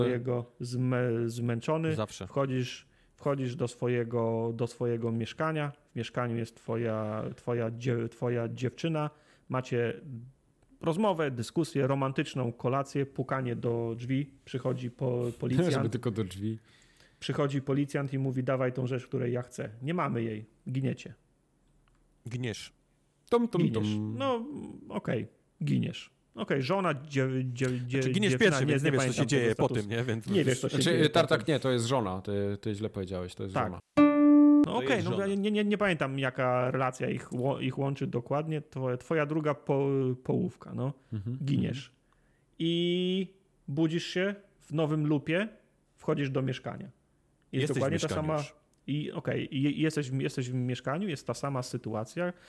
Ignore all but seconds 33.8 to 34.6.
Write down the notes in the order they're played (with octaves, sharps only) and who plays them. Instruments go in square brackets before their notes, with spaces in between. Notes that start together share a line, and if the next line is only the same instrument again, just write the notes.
[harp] D4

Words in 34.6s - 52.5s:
No okej, okay, no ja nie, nie, nie pamiętam, jaka relacja ich, ich łączy dokładnie. Twoja, twoja druga po, połówka, no. Mhm. Giniesz. I budzisz się w nowym lupie, wchodzisz do mieszkania. Jest Jesteś dokładnie ta sama... Już. I okej, okay, jesteś, jesteś w mieszkaniu, jest ta sama sytuacja,